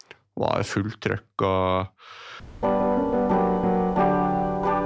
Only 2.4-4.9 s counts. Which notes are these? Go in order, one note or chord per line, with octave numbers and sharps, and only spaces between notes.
G3 B3 D4 G4 B4
G3 B3
A#3 C#4
G3 B3
F#3 A#3 D4 G4 B4
F#3 A#3
D3 F#3 D4 G4 B4
D4 G4 B4